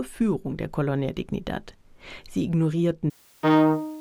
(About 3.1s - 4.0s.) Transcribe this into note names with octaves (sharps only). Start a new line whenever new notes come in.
D#3 D#4